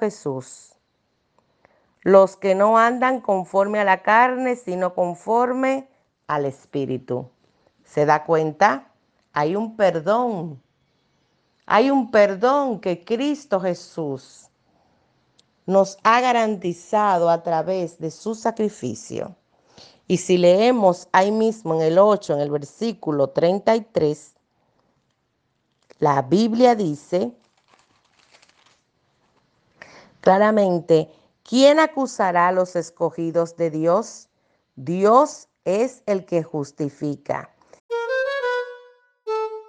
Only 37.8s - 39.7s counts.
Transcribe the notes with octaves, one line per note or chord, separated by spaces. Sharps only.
A#4
C5
C#5
B4
A4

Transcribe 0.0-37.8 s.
Jesús. Los que no andan conforme a la carne, sino conforme al Espíritu. ¿Se da cuenta? Hay un perdón. Hay un perdón que Cristo Jesús nos ha garantizado a través de su sacrificio. Y si leemos ahí mismo en el 8, en el versículo 33, la Biblia dice claramente, ¿quién acusará a los escogidos de Dios? Dios es el que justifica.